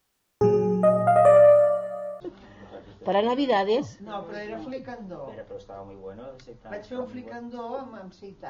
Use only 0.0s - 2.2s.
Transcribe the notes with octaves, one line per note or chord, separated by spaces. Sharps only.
A#2 F#3 G#4
D#5
F5
D#5
D5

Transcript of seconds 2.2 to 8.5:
Uno Para Navidades. No, però era flicandó. Pero, pero estaba muy bueno. Vaig fer un flicandó amb, amb seitan.